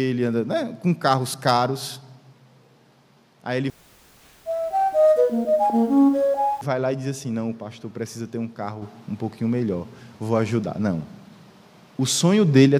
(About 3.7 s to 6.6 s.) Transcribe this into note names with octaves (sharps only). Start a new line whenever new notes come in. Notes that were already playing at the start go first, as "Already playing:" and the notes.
E5
G5
D#5
B4
A#3
D#5
G#5
A#3
C#4
C#5
G#5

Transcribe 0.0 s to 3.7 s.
ele anda né, com carros caros. Aí ele